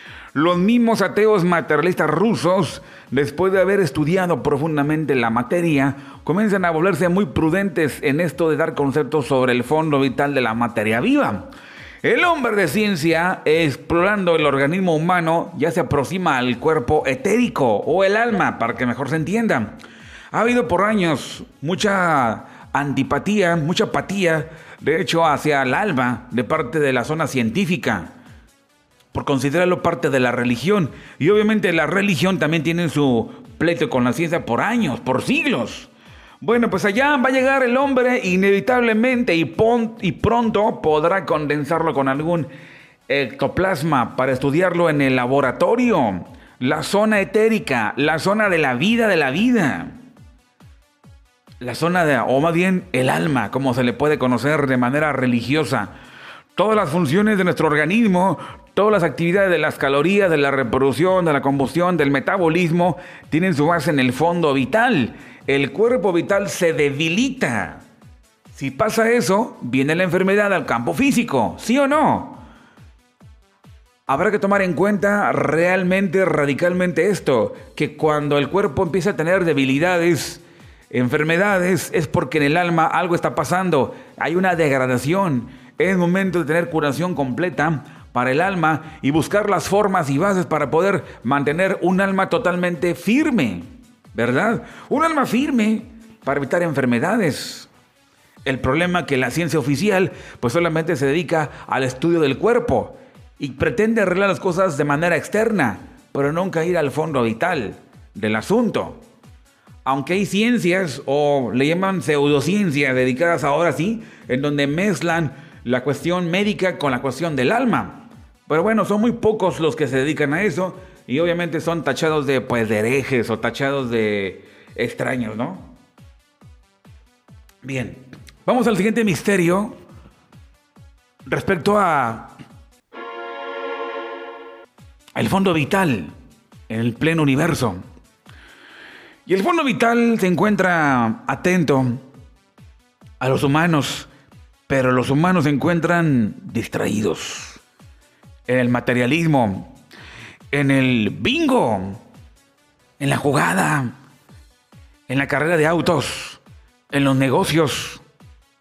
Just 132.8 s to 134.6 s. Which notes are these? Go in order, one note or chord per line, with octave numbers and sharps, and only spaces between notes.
C#4 F4 A#4